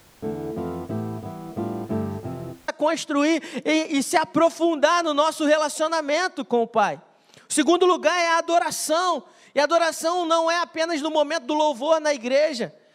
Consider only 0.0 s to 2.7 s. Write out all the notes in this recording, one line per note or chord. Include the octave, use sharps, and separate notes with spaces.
E2 D3 A3
F2 E3 B3 F4
A2 E3 B3 E4 G4
E3 G3 B3
A2 G3 B3 D4 F4
G2 D3 A3 E4 G4
F2 C3 E3